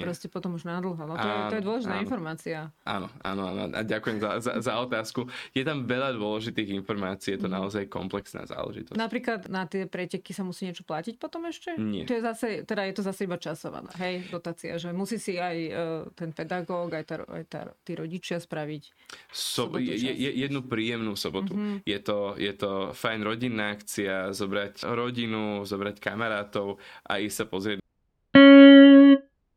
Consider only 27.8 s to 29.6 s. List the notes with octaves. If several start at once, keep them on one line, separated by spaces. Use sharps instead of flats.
C#4